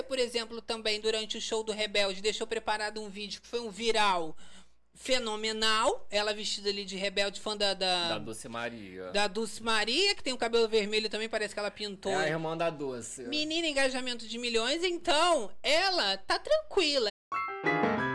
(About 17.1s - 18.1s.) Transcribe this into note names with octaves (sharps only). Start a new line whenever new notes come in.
C#6 E6 C7
G4
D#3 E3 D4 F4 G#4 B6
E2 A2 G#3 A#3 A4
C3 B5 G#6